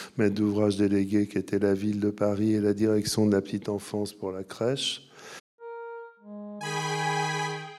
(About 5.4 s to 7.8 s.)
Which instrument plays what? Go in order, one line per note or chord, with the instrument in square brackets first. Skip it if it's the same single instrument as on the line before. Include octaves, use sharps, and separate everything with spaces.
[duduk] A#4
G#3
[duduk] D#3 [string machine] G#4 G5 [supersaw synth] G#5 B5 B6